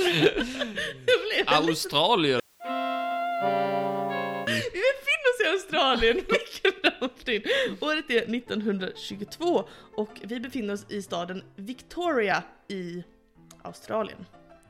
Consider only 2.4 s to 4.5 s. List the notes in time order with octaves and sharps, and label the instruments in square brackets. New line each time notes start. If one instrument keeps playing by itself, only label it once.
[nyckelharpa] C4 E5 [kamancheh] F5
[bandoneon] C#3 G3 [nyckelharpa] G4 D5
[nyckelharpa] C5 C#5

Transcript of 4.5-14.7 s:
Vi befinner oss i Australien, bra Martin. Året är 1922 och vi befinner oss i staden Victoria i Australien.